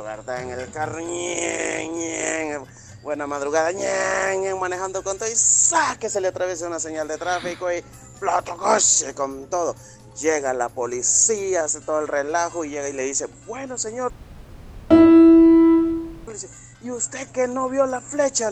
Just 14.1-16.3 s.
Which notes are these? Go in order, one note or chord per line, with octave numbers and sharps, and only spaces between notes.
E4